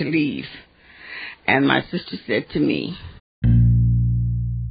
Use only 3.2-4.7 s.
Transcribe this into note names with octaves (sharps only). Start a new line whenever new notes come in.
A#1